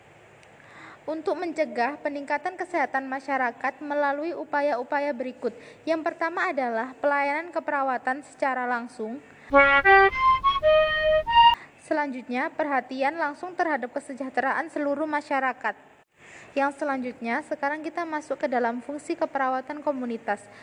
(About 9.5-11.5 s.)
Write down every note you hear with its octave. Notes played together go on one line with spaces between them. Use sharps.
C#4
G4
C6
C#6
D#5
A#5